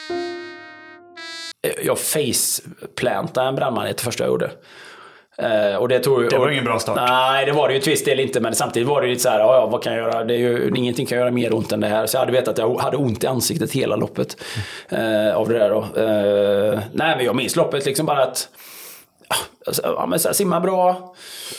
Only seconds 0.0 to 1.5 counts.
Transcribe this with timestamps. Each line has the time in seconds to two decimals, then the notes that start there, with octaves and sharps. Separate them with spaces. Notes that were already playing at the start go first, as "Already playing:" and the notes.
Already playing: D#4
0.10 F4
1.18 E4